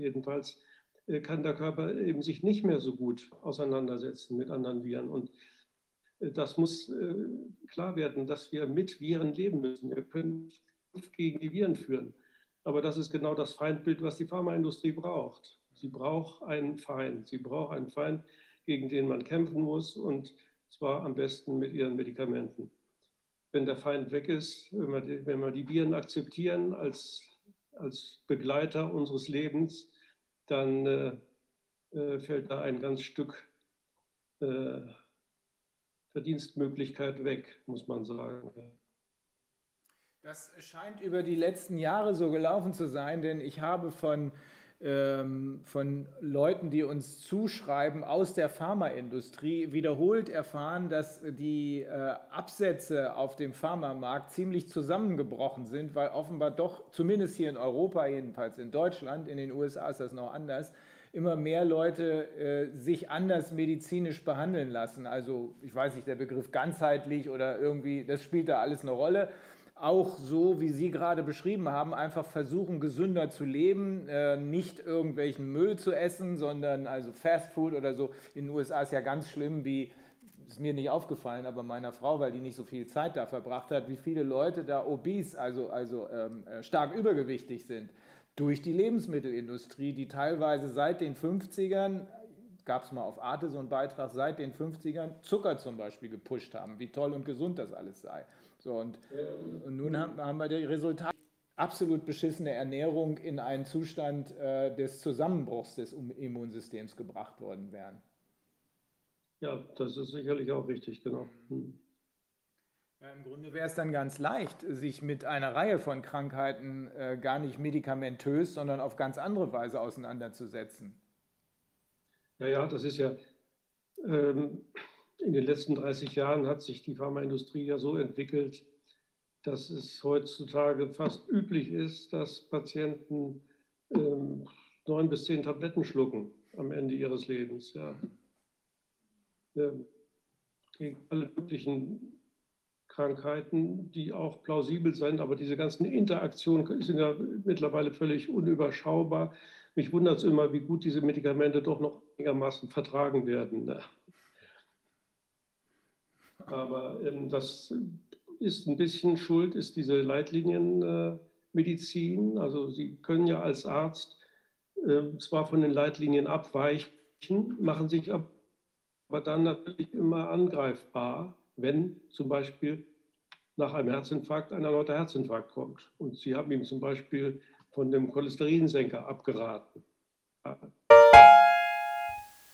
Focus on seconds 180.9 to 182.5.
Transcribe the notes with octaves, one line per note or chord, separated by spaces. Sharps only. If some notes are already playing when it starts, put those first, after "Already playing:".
Already playing: A#4 D5
F5 G#5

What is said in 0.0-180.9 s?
Jedenfalls äh, kann der Körper eben sich nicht mehr so gut auseinandersetzen mit anderen Viren. Und äh, das muss klar werden, dass wir mit Viren leben müssen. Wir können gegen die Viren führen. Aber das ist genau das Feindbild, was die Pharmaindustrie braucht. Sie braucht einen Feind. Sie braucht einen Feind, gegen den man kämpfen muss und zwar am besten mit ihren Medikamenten wenn der Feind weg ist, wenn wir die, wenn wir die Viren akzeptieren als, als Begleiter unseres Lebens, dann äh, äh, fällt da ein ganz Stück äh, Verdienstmöglichkeit weg, muss man sagen. Das scheint über die letzten Jahre so gelaufen zu sein, denn ich habe von von Leuten, die uns zuschreiben aus der Pharmaindustrie, wiederholt erfahren, dass die äh, Absätze auf dem Pharmamarkt ziemlich zusammengebrochen sind, weil offenbar doch, zumindest hier in Europa, jedenfalls in Deutschland, in den USA ist das noch anders, immer mehr Leute äh, sich anders medizinisch behandeln lassen. Also ich weiß nicht, der Begriff ganzheitlich oder irgendwie, das spielt da alles eine Rolle auch so, wie Sie gerade beschrieben haben, einfach versuchen, gesünder zu leben, äh, nicht irgendwelchen Müll zu essen, sondern also Fast Food oder so. In den USA ist ja ganz schlimm, wie ist mir nicht aufgefallen, aber meiner Frau, weil die nicht so viel Zeit da verbracht hat, wie viele Leute da obese, also, also ähm, äh, stark übergewichtig sind. Durch die Lebensmittelindustrie, die teilweise seit den 50ern, gab es mal auf Arte so einen Beitrag, seit den 50ern Zucker zum Beispiel gepusht haben, wie toll und gesund das alles sei. So, und, und nun haben, haben wir die Resultate absolut beschissene Ernährung in einen Zustand äh, des Zusammenbruchs des Immunsystems gebracht worden wären. Ja, das ist sicherlich auch richtig, genau. Hm. Ja, Im Grunde wäre es dann ganz leicht, sich mit einer Reihe von Krankheiten äh, gar nicht medikamentös, sondern auf ganz andere Weise auseinanderzusetzen. Ja, ja, das ist ja, ähm, in den letzten 30 Jahren hat sich die Pharmaindustrie ja so entwickelt, dass es heutzutage fast üblich ist, dass Patienten ähm, neun bis zehn Tabletten schlucken am Ende ihres Lebens. Ja. Ähm, gegen alle möglichen Krankheiten, die auch plausibel sind, aber diese ganzen Interaktionen sind ja mittlerweile völlig unüberschaubar. Mich wundert es immer, wie gut diese Medikamente doch noch einigermaßen vertragen werden. Ne? Aber ähm, das ist ein bisschen schuld, ist diese Leitlinienmedizin. Äh, also Sie können ja als Arzt äh, zwar von den Leitlinien abweichen, machen sich aber dann natürlich immer angreifbar, wenn zum Beispiel nach einem Herzinfarkt ein erneuter Herzinfarkt kommt. Und Sie haben ihm zum Beispiel von dem Cholesterinsenker abgeraten, äh,